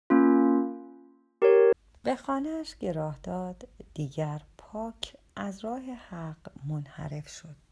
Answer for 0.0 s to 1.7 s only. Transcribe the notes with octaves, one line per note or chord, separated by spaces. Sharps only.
A#3 C#4 F4
G4 A#4 C#5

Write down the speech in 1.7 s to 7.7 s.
به خانهش گراه داد دیگر پاک از راه حق منحرف شد.